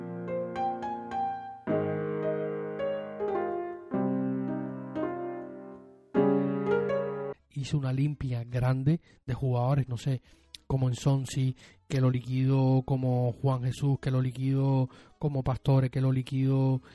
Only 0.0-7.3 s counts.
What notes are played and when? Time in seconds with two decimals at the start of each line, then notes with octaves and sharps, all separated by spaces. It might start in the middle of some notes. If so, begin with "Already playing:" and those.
Already playing: A#2 F3 C4
0.28 C5
0.56 G5
0.82 G#5
1.11 G5
1.67 G#2 D#3 G#3
2.23 D#5
2.79 C#5
3.20 G#4
3.28 G4
3.35 F4
3.91 C3 G3 C4
4.48 D#4
4.95 D#4
5.03 F4
6.14 C#3 G3 C#4 G#4
6.66 G#4
6.71 A#4
6.89 C#5